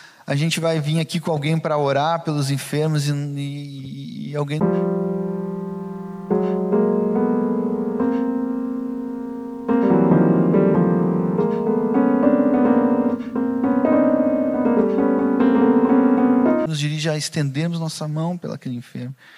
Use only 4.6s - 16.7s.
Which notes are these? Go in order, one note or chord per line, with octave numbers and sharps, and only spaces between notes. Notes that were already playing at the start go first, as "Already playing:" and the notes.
F3 G3
F#3 G#3
G#3 A#3
A3 B3
A#3 C4
A#3 C4
G3
E3 F#3
D#3 F3
G3 A3
F3 G3
G#3 A#3
A3 B3
B3 C#4
C4 D4
B3
A#3 C4
A#3 C4
B3 C#4
D#4
C4 D4
B3
A#3
G3 A3
B3 C#4
B3 C#4
A#3 C4
A#3
A3 B3
C4
B3 C#4
B3 C#4
D#4 F4